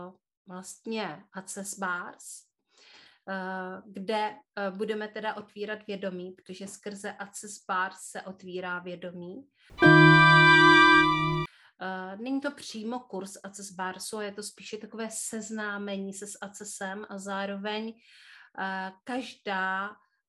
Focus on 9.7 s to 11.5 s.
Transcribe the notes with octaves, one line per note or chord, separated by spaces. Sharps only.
D#3 D#4 F4 B5 D6 G6